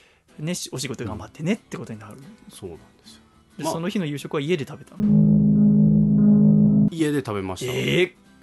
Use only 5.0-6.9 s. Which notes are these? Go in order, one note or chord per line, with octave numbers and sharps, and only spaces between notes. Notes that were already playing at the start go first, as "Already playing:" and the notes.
Already playing: C2 C3 G#3
D#3
C2
C3
G#3
D#3
C2
C3
G#3
D#3
C2
C3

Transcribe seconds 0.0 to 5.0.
ね、しお仕事頑張ってねってことになる。そうなんですよ。まあでその日の夕食は家で食べたの？